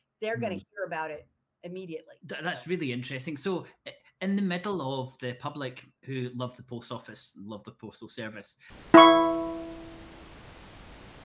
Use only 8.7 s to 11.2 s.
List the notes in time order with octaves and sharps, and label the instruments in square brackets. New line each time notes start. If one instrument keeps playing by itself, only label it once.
[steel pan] E4 C#6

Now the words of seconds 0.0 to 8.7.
they're mm. going to hear about it immediately. That's really interesting. So, in the middle of the public who love the post office, love the postal service,